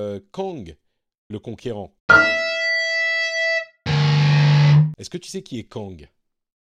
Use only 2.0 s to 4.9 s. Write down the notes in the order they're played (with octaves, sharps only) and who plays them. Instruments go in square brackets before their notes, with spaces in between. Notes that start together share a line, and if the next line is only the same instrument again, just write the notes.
[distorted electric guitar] E5 [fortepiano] F6
[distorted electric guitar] D2 A#4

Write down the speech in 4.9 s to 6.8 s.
Est-ce que tu sais qui est Kang?